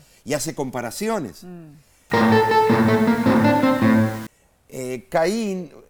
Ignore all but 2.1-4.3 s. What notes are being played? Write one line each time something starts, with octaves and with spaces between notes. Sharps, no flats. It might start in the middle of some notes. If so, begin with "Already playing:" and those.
A2 A#4
A4
A4
A2 A#3
A3
A#3
A2 C4
D4
C4
A2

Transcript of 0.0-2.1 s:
y hace comparaciones. Mm.